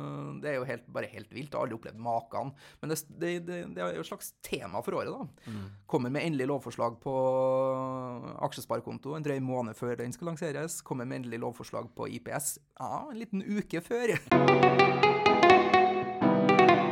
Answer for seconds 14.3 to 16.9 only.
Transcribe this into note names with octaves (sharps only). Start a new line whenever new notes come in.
C#3 F#3 B3 E4 F4
G4
F#4
G4
G#4
G#3 B3 E4 G4 G#4
F4
F#4
F#4
C3 D#3 G3 B3 E4
G4
F#4
F4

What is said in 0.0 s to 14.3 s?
det er jo helt, bare helt vilt. Jeg har aldri opplevd maken. Men det, det, det, det er jo et slags tema for året, da. Mm. Kommer med endelig lovforslag lovforslag på aksjesparekonto en drøy måned før den skal lanseres. Kommer med endelig lovforslag på IPS ja, en liten uke før.